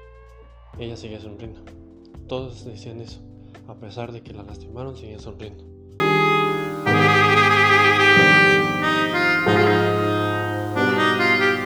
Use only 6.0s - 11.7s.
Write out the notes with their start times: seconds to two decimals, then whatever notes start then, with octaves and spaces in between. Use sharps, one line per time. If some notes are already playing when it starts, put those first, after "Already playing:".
Already playing: D#3 G3 D4 F4 G#4
6.86 G#2 D#3 B3 G4
6.94 G#4
7.00 G4
7.08 G#4
7.14 G4
7.22 G#4
7.28 G4
7.35 G#4
7.42 G4
7.50 G#4
7.57 G4
7.64 G#4
7.70 G4
7.77 G#4
7.84 G4
7.91 G#4
7.98 G4
8.16 F2 D#3 G3 B3 D4
8.82 D#4
9.13 F4
9.46 G#2 F3 G#3 D#4
9.56 F4
9.67 D#4
10.75 B2 G3 B3 D4
10.97 D#4
11.19 F4
11.40 G4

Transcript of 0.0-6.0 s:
ella seguía sonriendo. Todos decían eso, a pesar de que la lastimaron, seguía sonriendo.